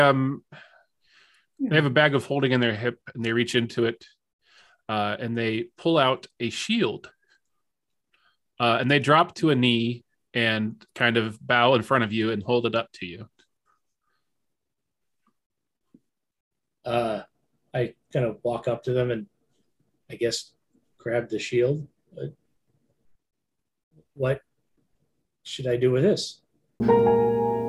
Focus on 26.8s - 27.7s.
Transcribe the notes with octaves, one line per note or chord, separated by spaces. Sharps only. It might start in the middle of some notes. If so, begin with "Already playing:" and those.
Already playing: C2 A#2 G#3
A#4 A#5
G#5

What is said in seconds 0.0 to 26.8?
um they have a bag of holding in their hip and they reach into it uh, and they pull out a shield uh, and they drop to a knee and kind of bow in front of you and hold it up to you uh, I kind of walk up to them and I guess grab the shield. What should I do with this?